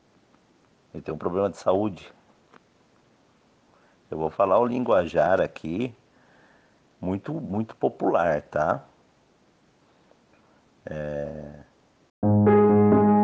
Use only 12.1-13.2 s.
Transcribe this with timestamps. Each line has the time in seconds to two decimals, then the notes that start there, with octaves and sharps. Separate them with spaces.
12.23 G#2
12.46 G#4
12.69 G#2
12.92 G#3